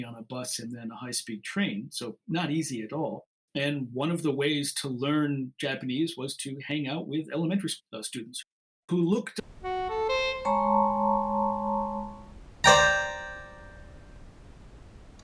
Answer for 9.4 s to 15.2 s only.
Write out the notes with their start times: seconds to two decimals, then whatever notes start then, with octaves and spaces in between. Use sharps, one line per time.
9.63 F#4
9.89 A4
10.09 C5
10.45 G#3 C#5 A5 A#5 C6 C#6
12.64 C5 D5 G5 A#5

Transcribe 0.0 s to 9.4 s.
on a bus and then a high speed train. So, not easy at all. And one of the ways to learn Japanese was to hang out with elementary uh, students who looked